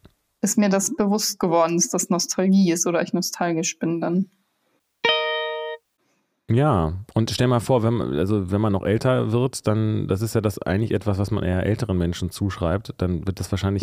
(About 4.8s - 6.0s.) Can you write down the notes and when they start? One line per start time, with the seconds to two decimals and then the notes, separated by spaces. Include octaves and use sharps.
5.05 A#4 D#5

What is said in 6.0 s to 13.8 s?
Ja, und stell mal vor, wenn man, also wenn man noch älter wird, dann, das ist ja das eigentlich etwas, was man eher älteren Menschen zuschreibt, dann wird das wahrscheinlich